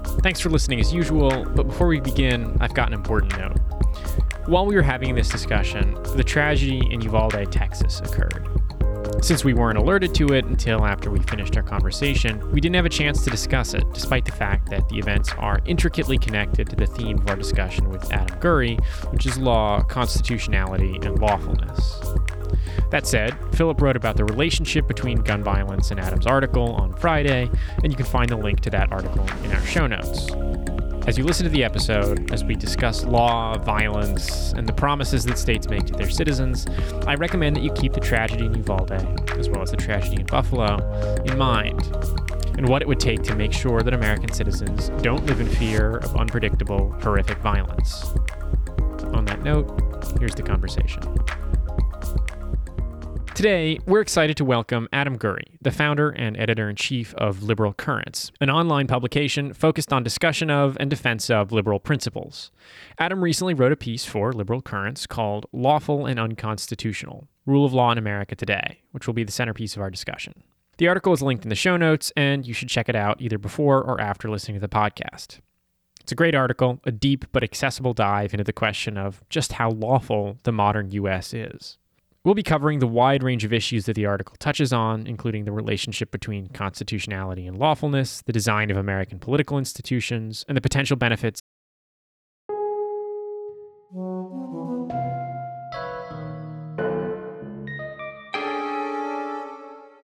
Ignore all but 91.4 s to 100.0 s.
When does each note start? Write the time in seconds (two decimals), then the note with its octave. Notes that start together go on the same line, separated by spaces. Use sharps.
92.49 G#4
93.91 F#3
94.32 C4
94.51 E3
94.66 B3
94.90 C3 F4 F5
95.72 D3 F3 B4 C#5 E5
96.11 A#2 D#3
96.78 B1 F4 A4 F#6
97.42 C#2
97.67 A#6
97.79 D#5
97.99 D6
98.34 C#4 D4 G#4 A4 G5